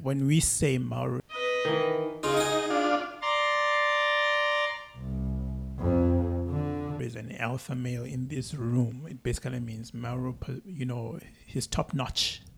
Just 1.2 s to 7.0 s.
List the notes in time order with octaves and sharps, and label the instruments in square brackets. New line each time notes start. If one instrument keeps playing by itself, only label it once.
[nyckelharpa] B4 D#5
[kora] D#3 E3
[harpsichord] C#3 F4 [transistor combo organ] D#4
[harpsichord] G#4 F#5
[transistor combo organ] D4 F4
[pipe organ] D5 A#5 C6 A6
[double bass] C2
F2
D3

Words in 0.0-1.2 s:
when we say Mauro